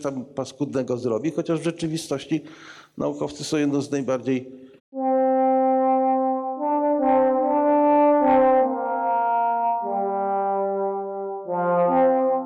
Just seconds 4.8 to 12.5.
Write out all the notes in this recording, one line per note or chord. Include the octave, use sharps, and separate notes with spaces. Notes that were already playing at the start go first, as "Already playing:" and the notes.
C4
D4
C4
D4
C4
A#3
G3
F3
C4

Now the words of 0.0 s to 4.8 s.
tam paskudnego zrobi, chociaż w rzeczywistości naukowcy są jedną z najbardziej